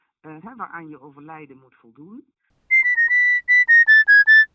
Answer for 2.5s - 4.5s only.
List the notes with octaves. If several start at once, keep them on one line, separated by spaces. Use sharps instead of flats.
C7
B6
A#6
B6
B6
A#6
A6
G#6
A6